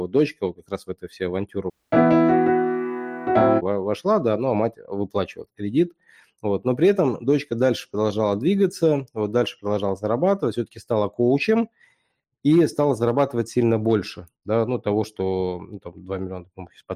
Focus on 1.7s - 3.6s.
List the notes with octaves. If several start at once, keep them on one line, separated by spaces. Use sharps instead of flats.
E3 B3 E4
E4
F#4
F#4
F#4
A2 F#3 C4 E4